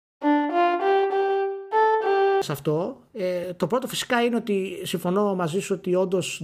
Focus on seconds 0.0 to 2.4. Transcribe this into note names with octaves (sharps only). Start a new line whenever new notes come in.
D4
F4
G4
G4
A4
G4